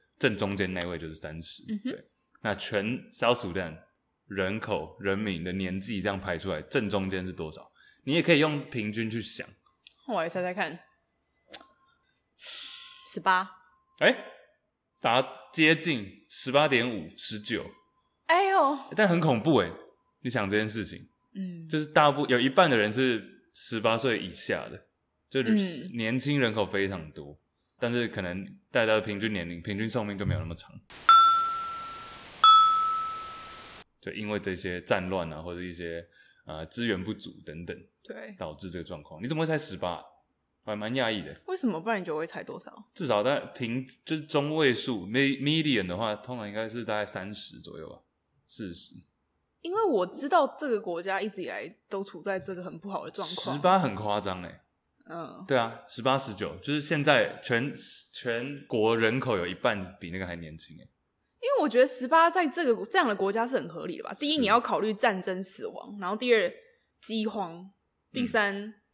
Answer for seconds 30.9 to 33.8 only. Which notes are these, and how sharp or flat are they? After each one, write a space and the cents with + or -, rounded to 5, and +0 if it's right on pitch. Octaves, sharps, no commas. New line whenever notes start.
E6 +35
E6 -15